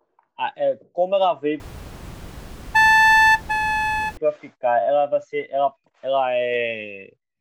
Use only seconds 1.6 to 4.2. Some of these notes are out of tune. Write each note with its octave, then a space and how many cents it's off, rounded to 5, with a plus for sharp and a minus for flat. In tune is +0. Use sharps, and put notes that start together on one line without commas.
A5 +0
A5 -35